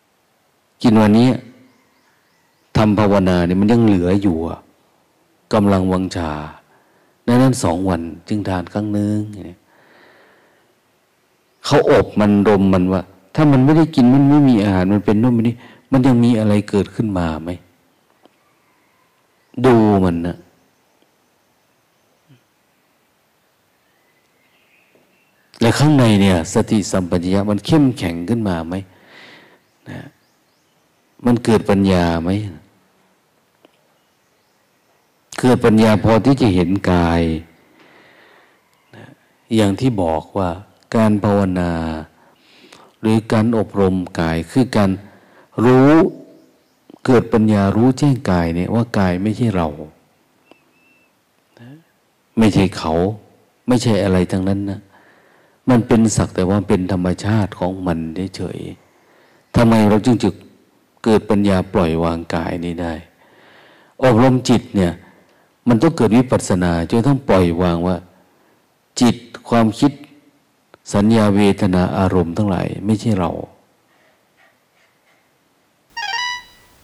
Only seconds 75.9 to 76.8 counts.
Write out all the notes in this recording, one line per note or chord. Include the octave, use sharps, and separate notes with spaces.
A#5
G#5
G5
A#5
B5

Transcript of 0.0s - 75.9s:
กินวันนี้ทำภาวนาเนี่ยมันยังเหลืออยู่กำลังวังชาดังนั้นสองวันจึงทานครั้งนึงเขาอบมันรมมันว่าถ้ามันไม่ได้กินมันไม่มีอาหารมันเป็นนู่นมันนี่มันยังมีอะไรเกิดขึ้นมาไหมดูมันนะและข้างในเนี่ย สติสัมปชัญญะมันเข้มแข็งขึ้นมาไหมนะมันเกิดปัญญาไหมเกิดปัญญาพอที่จะเห็นกายอย่างที่บอกว่าการภาวนาหรือการอบรมกายคือการรู้เกิดปัญญารู้แจ้งกายเนี่ยว่ากายไม่ใช่เราไม่ใช่เขาไม่ใช่อะไรทั้งนั้นนะมันเป็นสักแต่ว่าเป็นธรรมชาติของมันเฉยทำไมเราจึงจึกเกิดปัญญาปล่อยวางกายนี้ได้อบรมจิตเนี่ยมันต้องเกิดวิปัสสนาจนต้องปล่อยวางว่าจิตความคิดสัญญาเวทนาอารมณ์ทั้งหลายไม่ใช่เรา